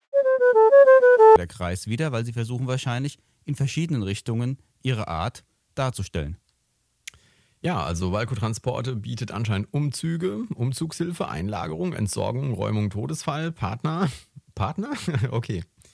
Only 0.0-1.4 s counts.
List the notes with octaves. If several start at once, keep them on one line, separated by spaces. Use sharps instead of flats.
C#5
C5
B4
A4
C#5
C5
B4
A4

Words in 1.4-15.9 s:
der Kreis wieder, weil sie versuchen wahrscheinlich in verschiedenen Richtungen ihre Art darzustellen. Ja, also Walco Transporte bietet anscheinend Umzüge, Umzugshilfe, Einlagerung, Entsorgung, Räumung, Todesfall, Partner. Partner? okay.